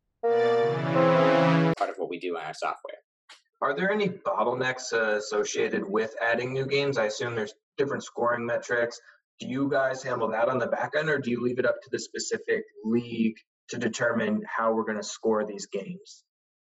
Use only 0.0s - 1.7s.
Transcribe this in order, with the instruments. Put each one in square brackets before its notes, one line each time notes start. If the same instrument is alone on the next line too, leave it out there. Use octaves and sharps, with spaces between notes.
[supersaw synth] B2 D5 A6 [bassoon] A#3
[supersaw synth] C#3 E3
[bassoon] C4